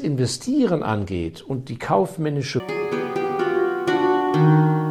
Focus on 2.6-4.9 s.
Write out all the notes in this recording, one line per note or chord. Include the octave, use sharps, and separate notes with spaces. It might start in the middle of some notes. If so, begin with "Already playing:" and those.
Already playing: F#3 D5
G#4
B3 G4
G4
F4 F#4
D4 F#4
D#3